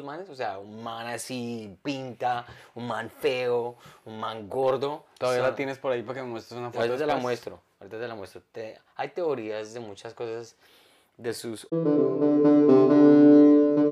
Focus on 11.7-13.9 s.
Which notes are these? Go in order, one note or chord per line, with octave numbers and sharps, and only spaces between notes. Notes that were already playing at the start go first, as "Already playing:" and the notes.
E3
D3
C3
D3
D3
C3
D3
D3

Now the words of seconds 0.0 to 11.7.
manes. O sea, un man así pinta, un man feo, un man gordo. Todavía la tienes por ahí para que me muestres una foto. Ahorita te la muestro, ahorita te la muestro. Te- hay teorías de muchas cosas de sus